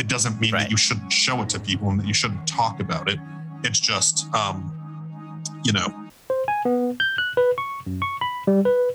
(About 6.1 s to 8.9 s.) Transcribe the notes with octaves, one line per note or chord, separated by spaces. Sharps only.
C5
G#5
B3
G6
F#6
B4
C#6
F#2
C#6
B5
G3
B4